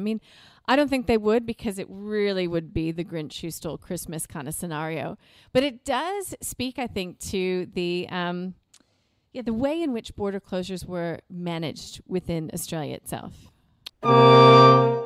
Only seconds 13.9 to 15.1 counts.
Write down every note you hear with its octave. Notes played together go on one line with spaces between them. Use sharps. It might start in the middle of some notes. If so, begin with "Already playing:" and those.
C3 A#3 G5 D6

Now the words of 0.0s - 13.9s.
mean, I don't think they would because it really would be the Grinch who stole Christmas kind of scenario. But it does speak, I think, to the um, yeah the way in which border closures were managed within Australia itself.